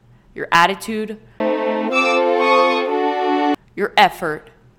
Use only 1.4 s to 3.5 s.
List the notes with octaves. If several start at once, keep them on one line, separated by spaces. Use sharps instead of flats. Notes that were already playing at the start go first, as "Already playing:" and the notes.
Already playing: A3 C4 D#4
C4 F4 A4 D6 E6
C#6 D#6
D4 F#4 A4